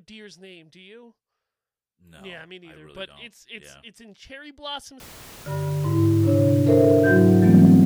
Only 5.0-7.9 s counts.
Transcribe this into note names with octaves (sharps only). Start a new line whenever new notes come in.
G2 D3
G#2 E4
C3 D4 C#5
D4 A4 A#4 C5 E5
G#2 F#3 E4 F#4 G6
E3 F#3 G3 A3 B3 C4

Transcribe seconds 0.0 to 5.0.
deer's name. Do you? No. yeah, me I neither. really but don't. it's it's Yeah. it's in cherry blossom